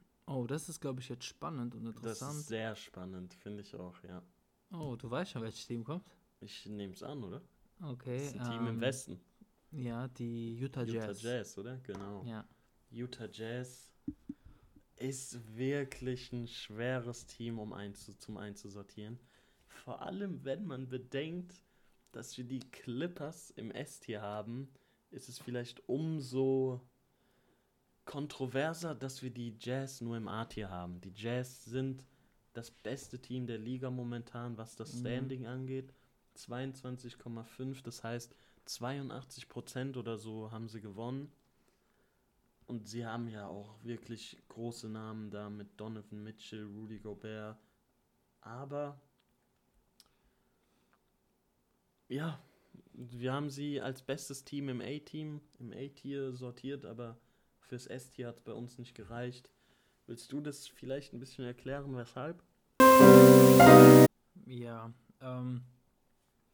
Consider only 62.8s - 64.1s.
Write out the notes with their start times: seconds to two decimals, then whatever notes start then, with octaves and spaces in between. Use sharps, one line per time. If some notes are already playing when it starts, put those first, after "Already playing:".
Already playing: C4 C5
62.99 C3 G3 B3
63.60 F5
63.66 C3 G3 B3 D#4 D#5